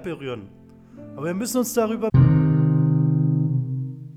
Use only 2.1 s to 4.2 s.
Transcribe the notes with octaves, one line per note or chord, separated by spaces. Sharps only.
C3 D#3